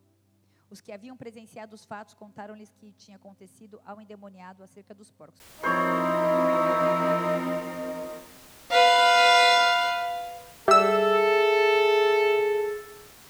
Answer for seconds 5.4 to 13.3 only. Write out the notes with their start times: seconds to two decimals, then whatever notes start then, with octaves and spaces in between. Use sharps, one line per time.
5.63 F3 C4 D#4 E4 A#4 C5 C#5
8.71 B4 F5
10.68 G3 G#4 A4 E5 E6